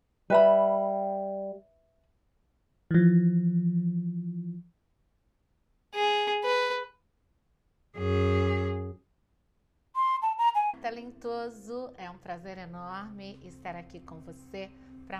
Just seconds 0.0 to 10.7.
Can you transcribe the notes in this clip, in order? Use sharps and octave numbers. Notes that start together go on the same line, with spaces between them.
G3 B4 E5 B5
E3 F3
G#4
B4
F#2 G#4
C6
A5
A#5
G#5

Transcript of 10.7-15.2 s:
talentoso! É um prazer enorme estar aqui com você para